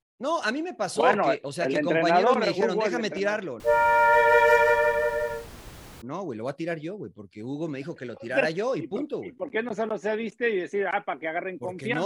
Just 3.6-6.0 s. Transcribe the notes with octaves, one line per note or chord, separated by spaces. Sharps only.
A#4 D5